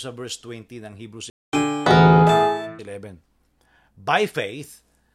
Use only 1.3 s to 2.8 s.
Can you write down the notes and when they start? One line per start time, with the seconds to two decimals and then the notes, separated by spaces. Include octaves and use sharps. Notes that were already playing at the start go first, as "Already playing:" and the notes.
1.53 D3 G5 G#5
1.86 A1 D2 B3 F#4 G#4 A#4
2.27 A2 E5 A5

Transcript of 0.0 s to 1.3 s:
sa verse 20 ng Hebrews